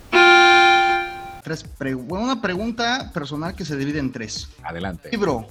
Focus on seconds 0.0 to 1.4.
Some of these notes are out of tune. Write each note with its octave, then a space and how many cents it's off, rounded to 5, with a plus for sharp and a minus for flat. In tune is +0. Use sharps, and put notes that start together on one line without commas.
F4 +5 G5 +0